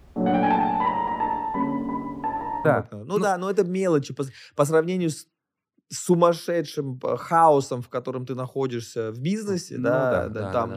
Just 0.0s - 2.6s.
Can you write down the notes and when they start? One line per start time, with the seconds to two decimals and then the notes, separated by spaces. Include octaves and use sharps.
0.16 A#2 F#3 A3 D4
0.26 F#5
0.34 G5
0.43 G#5
0.51 A5
0.80 B5
0.85 A#5
1.07 A#5
1.20 A5
1.54 D3 G3 A#3 C#4 B5
1.89 B5
2.24 A5
2.41 A#5